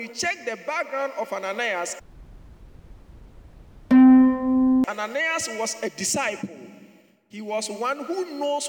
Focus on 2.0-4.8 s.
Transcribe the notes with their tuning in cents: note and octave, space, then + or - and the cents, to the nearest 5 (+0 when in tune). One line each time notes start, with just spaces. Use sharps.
C4 -20